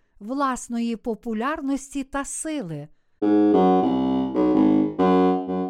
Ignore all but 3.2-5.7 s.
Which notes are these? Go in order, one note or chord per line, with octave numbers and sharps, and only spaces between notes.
G#2
F#2
C2
B1
G#1
F#2
F#2